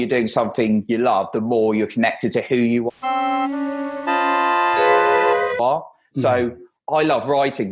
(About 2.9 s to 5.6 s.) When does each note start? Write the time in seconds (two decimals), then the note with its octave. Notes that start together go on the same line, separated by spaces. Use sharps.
3.03 C4 C#4 C6 E6
3.52 D4
4.07 F4 C5 D#5 A5 B5
4.76 G#4 B4 C#5 F5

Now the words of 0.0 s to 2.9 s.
you're doing something you love, the more you're connected to who you